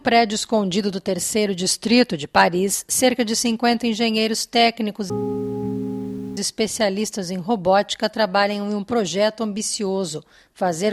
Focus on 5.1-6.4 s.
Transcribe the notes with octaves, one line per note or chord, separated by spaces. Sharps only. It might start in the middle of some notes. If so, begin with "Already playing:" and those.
Already playing: A#2 G3 C4 G#4
A#2 G3 C4